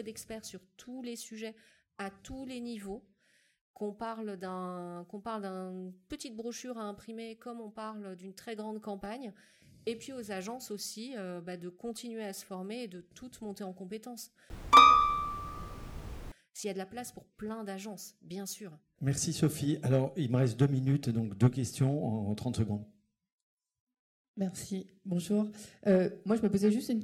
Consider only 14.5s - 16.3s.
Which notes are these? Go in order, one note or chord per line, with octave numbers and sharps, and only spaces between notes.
D6 D#6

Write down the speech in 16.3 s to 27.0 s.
S'il y a de la place pour plein d'agences, bien sûr. Merci Sophie. Alors il me reste deux minutes, donc deux questions en 30 secondes. Merci. Bonjour. Euh, moi, je me posais juste une